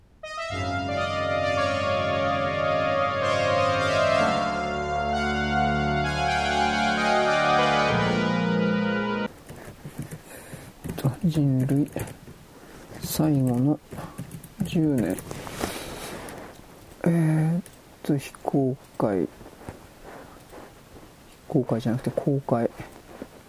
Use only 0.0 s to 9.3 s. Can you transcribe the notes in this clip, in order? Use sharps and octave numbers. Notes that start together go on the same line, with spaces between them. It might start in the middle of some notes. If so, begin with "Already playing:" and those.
D#5
E5
G#1 F#2 C#3 F5
D5
D#5
D5
C#5
D5
C5
C#5
D#5
F5
E5
E5
D2 D3 F#3 A3 F5
F#5
G#5
G5
F#5
G#5
D#5
D5
B4
A#1 A#2 F3 G#3 A#4
B4
A#4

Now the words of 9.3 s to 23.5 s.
えっと人類。最後の 10年。えー、っと非公開。非公開じゃなくて公開。